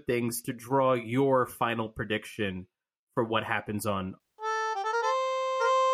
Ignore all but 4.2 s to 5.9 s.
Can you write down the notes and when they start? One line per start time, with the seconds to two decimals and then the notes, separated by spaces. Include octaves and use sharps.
4.41 A4
4.75 G4
4.84 A4
4.93 A#4
5.02 A4 C5
5.60 A#4
5.64 C5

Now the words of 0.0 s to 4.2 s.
things to draw your final prediction for what happens on